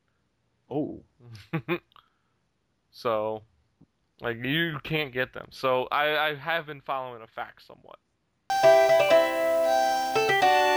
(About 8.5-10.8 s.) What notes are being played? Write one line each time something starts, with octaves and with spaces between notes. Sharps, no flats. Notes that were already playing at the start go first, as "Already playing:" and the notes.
Already playing: G5
E4 G4
E4
D4
C4 E4
G5
A4
G4
D4 F#4 A5